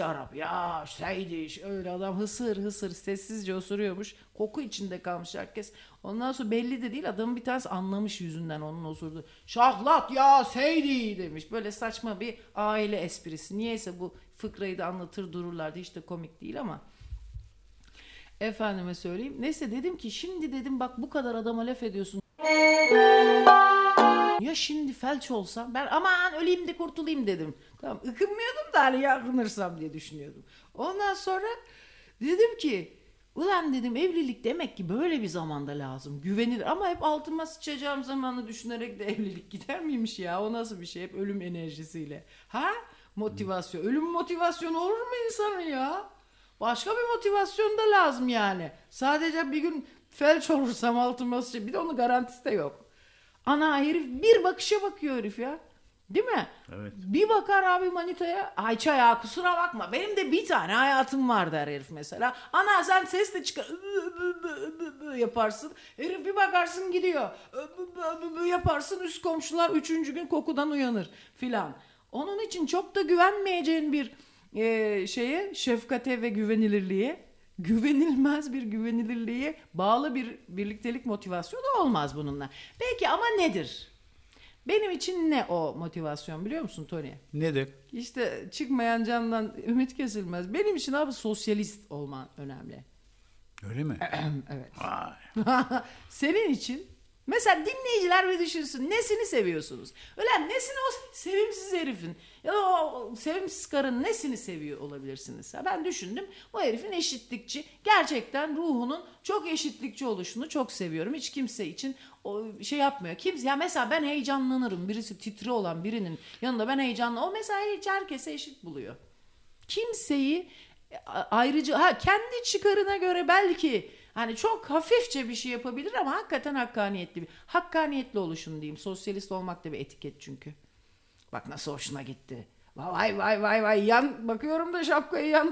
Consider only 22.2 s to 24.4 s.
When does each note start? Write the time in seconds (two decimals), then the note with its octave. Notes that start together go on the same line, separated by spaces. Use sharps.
22.45 D#4 C#7
22.91 B3 G4 A4 G5 A6
23.47 G4 F#5 G#5 D6 G6
23.97 A#3 D4 F4 G#4 B4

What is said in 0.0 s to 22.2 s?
ya Arap. Ya seydi. Öyle adam hısır hısır sessizce osuruyormuş. Koku içinde kalmış herkes. Ondan sonra belli de değil adamın bir tanesi anlamış yüzünden onun osurdu. Şahlat ya seydi demiş. Böyle saçma bir aile esprisi. Niyeyse bu fıkrayı da anlatır dururlardı. Hiç de komik değil ama. Efendime söyleyeyim. Neyse dedim ki şimdi dedim bak bu kadar adama laf ediyorsun.